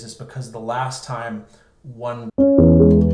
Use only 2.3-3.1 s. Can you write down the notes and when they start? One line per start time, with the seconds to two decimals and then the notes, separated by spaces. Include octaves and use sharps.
2.38 C#4
2.58 E2
2.80 G#3